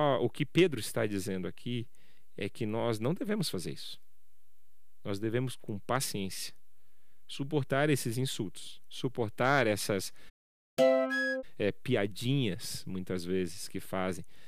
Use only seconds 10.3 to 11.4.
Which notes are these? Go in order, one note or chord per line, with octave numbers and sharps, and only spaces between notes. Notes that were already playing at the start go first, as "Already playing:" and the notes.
C4 E5
G#6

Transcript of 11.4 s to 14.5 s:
é, piadinhas, muitas vezes, que fazem,